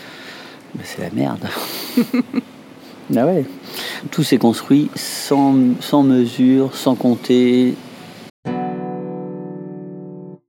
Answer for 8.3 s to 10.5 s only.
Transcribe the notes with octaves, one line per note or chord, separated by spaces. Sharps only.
D3 E3 F#3 B3